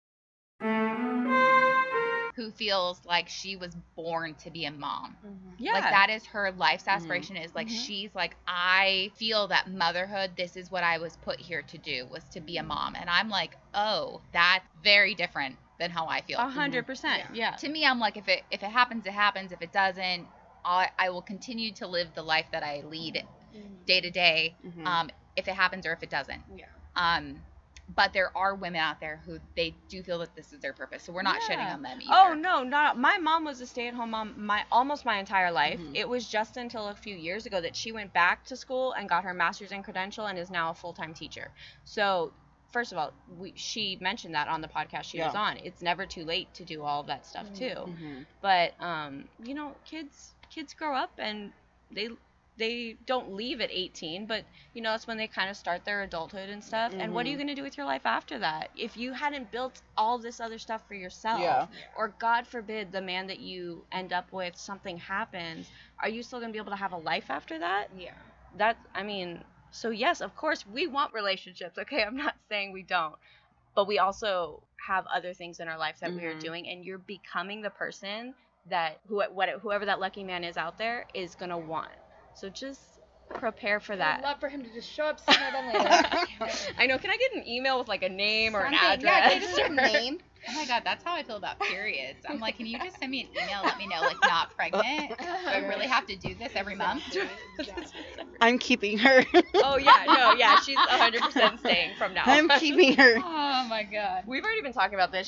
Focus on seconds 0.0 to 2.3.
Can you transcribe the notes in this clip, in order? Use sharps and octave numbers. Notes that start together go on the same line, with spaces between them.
A3
B3
C5
A#4